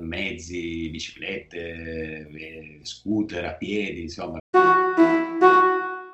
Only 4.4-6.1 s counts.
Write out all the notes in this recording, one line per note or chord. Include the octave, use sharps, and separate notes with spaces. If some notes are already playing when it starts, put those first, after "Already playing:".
F#4
E4
F#4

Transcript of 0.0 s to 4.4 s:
mezzi, biciclette, eh, scooter, a piedi, insomma